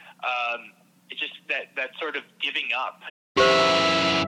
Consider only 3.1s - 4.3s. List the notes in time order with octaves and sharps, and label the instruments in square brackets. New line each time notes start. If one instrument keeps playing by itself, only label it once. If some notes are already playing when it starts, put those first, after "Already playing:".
[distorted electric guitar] F#2 E3 [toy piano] G4 C5 [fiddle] E5